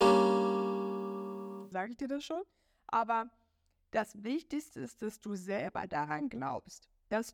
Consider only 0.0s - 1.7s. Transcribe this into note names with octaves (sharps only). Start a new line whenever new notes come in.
G3 A#3 C#4 D4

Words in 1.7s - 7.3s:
sage ich dir das schon. Aber das Wichtigste ist, dass du selber daran glaubst, dass